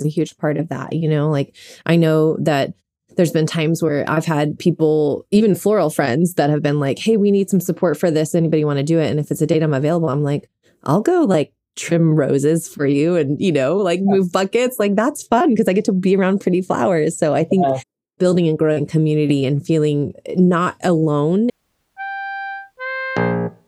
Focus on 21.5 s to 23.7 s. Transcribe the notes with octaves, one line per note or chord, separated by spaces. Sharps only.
G5
C5
A#1